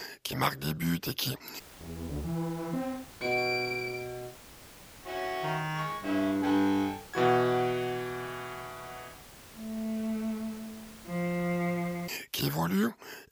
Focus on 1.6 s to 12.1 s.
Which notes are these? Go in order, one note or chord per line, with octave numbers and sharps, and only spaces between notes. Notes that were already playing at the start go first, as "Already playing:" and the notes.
E2
D2
E3
C4
B2 B5 C#6 D7
C#4 E4 F#4
D#3
G#3 C#6
G2 C#4 E4
G2 A4 G5 G#5
B2 E3 F#4 G#6
A3
F3